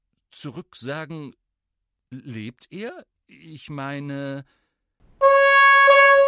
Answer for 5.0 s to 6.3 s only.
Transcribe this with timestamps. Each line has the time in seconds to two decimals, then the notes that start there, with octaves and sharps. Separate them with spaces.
5.23 C#5
5.90 C#5